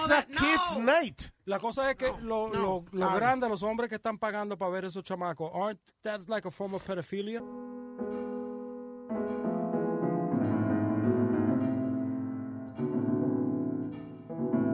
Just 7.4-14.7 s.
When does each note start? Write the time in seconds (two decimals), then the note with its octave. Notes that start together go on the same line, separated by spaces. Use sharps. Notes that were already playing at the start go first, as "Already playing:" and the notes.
Already playing: G#3 B3
7.98 G#3 B3
9.09 A3
9.15 G#3 B3
9.44 F3 A3
9.73 E3 G#3
10.02 D3 F3
10.31 A2 C3
10.41 G#2
10.51 A2
10.69 G#2
10.89 A2
11.04 G#2 B2
11.19 A2
11.33 G#2 B2
11.47 A2 C3
12.78 B2 D3
12.93 A2 C3
13.07 B2 D3
13.21 C3 E3
14.29 E3
14.38 B2 D3
14.53 A2 C3